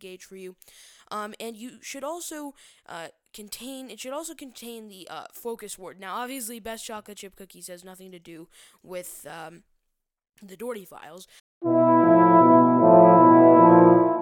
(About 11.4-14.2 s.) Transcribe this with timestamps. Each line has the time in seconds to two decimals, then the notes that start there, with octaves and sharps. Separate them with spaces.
11.64 B2 E4
12.02 A2 F3
12.40 B2
12.79 A2 F3 E4
13.17 B2
13.56 A#2 F3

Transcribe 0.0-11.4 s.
gauge for you. Um, and you should also uh, contain it should also contain the uh, focus word. Now, obviously, best chocolate chip cookies has nothing to do with um, the Doherty files.